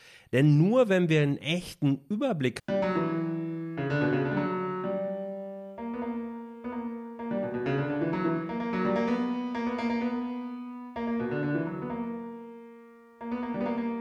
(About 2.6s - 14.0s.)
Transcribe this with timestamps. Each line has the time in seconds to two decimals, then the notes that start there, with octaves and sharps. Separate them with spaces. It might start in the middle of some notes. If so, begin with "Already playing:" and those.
2.68 G3
2.82 F#3
2.95 E3
3.77 C#3
3.90 D3
4.01 B2
4.13 C#3
4.25 D3
4.32 G3
4.37 F#3
4.84 G3
5.78 A#3
5.93 B3
6.02 A#3
6.64 B3
6.72 A#3
7.19 A#3
7.31 G3
7.43 B2
7.54 B2
7.66 C#3
7.78 D3
7.89 D3
8.01 E3
8.13 F#3
8.25 E3
8.49 A#3
8.60 A#3
8.73 F#3
8.85 G3
8.96 A#3
9.07 B3
9.54 A#3
9.66 B3
9.78 A#3
9.89 A#3
10.01 B3
10.96 A#3
11.07 A#3
11.19 B2
11.31 D3
11.43 D3
11.54 E3
11.66 F#3
11.82 B3
11.90 A#3
13.21 A#3
13.31 B3
13.42 A#3
13.54 G3
13.60 B3
13.66 A#3
13.78 A#3